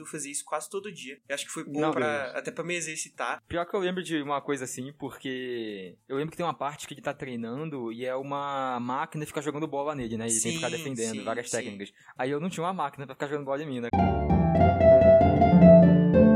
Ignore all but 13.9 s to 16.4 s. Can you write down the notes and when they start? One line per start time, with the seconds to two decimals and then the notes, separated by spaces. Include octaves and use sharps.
13.93 G5
13.99 D2 F5
14.29 E3 G5
14.55 E5
14.60 C3 F5
14.80 E5
14.91 C3
15.01 E5
15.21 D3 F5
15.36 E5
15.41 F5
15.52 F3
15.61 E5
15.82 D3 D5
16.13 A3 C5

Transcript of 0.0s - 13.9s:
Eu fazia isso quase todo dia. Eu acho que foi bom Não, pra, até pra me exercitar. Pior que eu lembro de uma coisa assim, porque eu lembro que tem uma parte que ele tá treinando e é uma máquina que fica jogando bola nele, né? Ele tem que ficar Sim, defendendo, sim, várias sim. técnicas. Aí eu não tinha uma máquina pra ficar jogando bola em mim, né?